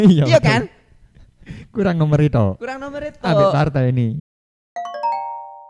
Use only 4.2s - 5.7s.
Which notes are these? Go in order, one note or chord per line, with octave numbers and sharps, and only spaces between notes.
F5
C#6
D5
A#5
G5